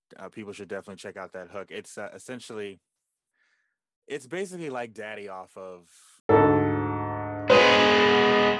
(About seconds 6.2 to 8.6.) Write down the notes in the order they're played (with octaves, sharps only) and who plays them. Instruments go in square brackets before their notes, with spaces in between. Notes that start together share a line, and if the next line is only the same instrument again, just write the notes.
[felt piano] D2 G#2 [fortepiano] A4
[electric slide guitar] G#3 B3 [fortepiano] B4 C5